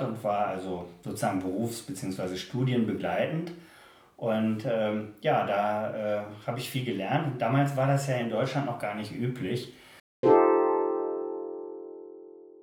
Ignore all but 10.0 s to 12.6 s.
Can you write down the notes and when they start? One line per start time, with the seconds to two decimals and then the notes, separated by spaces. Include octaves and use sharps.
10.23 D#4 F4 G4 A4 C5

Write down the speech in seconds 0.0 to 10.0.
und war also sozusagen berufs- bzw. studienbegleitend. Und ähm, ja, da äh, habe ich viel gelernt. Damals war das ja in Deutschland noch gar nicht üblich,